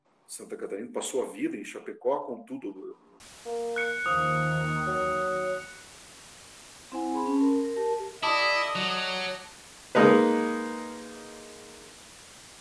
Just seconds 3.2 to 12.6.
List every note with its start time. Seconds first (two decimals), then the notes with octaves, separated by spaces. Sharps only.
3.46 A#3
3.76 F#6 C#7
4.06 D#2 D#3 F3 D#6
4.86 F#3
6.92 C4 E4 C5 F#5 G#5
7.14 G#4 B5 C6
7.26 C#4 A5
7.41 A#4 C6
7.61 A#4
7.76 G4 A#4 A5
8.23 G3 A3 E4 D#5 A5 D6 D#6
8.75 F#3
9.95 G#3 A#3 D#4 B4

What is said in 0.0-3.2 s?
Santa Catarina, passou a vida em Chapecó, contudo,